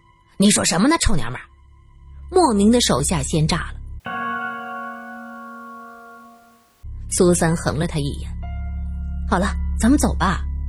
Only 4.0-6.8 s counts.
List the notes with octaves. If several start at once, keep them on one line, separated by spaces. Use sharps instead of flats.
A#3 C#5 F#5